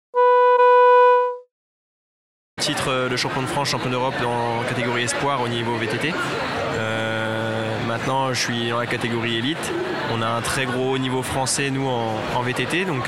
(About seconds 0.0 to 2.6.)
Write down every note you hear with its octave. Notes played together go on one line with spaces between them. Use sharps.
B4
B4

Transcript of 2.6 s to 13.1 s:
titres de champion de France, champion d'Europe dans catégorie espoir au niveau VTT. Maintenant, je suis dans la catégorie élite. On a un très gros niveau français, nous, en, VTT, donc